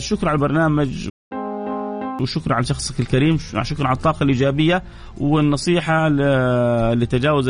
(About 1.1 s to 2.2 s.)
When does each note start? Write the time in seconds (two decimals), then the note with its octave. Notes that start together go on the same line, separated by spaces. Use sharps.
1.32 G#3 C4
1.66 C4
2.01 C4